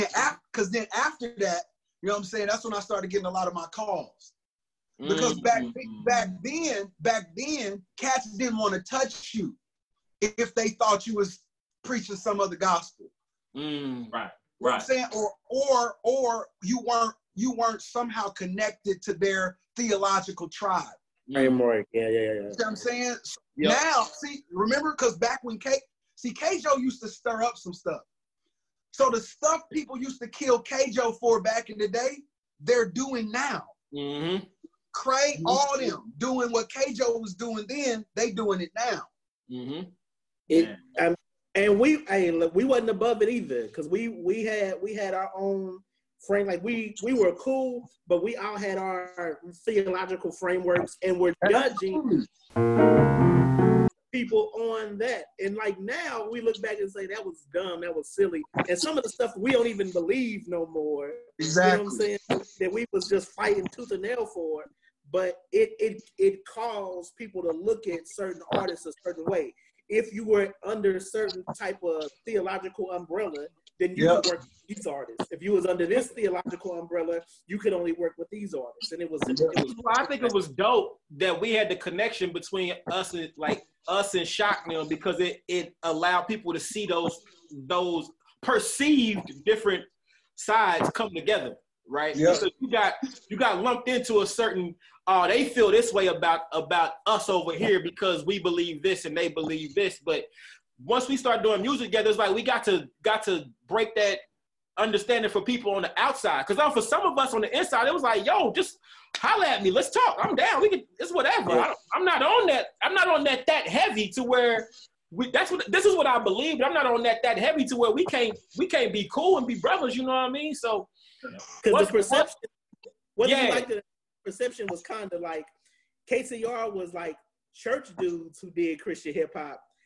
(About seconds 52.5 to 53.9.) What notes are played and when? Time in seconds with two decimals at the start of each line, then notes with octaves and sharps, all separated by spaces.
52.56 A#2
52.76 A3 D#4 F#4 A#4
52.97 C#2
53.18 C3 F3
53.37 C3
53.59 F#3 A3